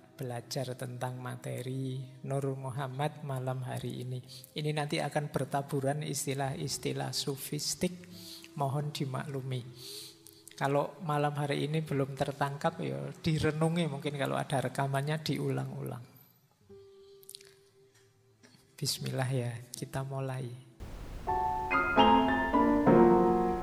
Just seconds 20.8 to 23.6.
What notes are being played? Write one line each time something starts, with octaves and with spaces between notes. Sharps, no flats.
F#4 A5
D#6 F6 C7 D#7
A3 C4 G#5 A#5 F7 G7
A6
A#3 D4 B5
F3 F#3 A#3 C5